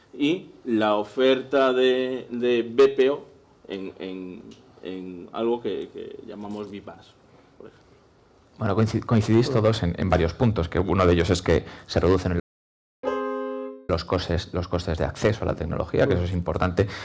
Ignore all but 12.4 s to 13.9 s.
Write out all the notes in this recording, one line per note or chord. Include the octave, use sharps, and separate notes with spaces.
C4 G#4 C5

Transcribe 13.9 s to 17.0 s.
los costes, los costes de acceso a la tecnología, que eso es importante,